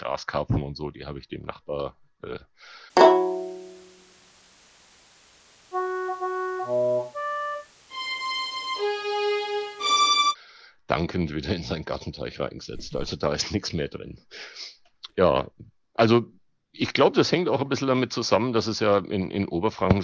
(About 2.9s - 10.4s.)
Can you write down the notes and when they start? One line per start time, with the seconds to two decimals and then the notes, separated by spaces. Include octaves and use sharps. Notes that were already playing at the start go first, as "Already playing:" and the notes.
2.97 F#3 E4
5.74 F#4
6.21 F#4
6.63 B2
7.15 D5
7.95 C6
8.81 G#4
9.83 D6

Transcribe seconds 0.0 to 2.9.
Graskarpfen und so, die habe ich dem Nachbar äh,